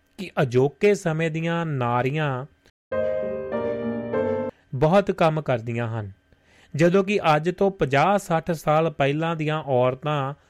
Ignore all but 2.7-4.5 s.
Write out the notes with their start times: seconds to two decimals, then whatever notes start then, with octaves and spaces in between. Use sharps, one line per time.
2.91 D2 C5 D#5
3.22 G3
3.52 A#1 A#4 D5
3.82 A#1
4.13 G1 A4 C5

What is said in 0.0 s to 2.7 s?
ਕਿ ਅਜੋਕੇ ਸਮੇਂ ਦੀਆਂ ਨਾਰੀਆਂ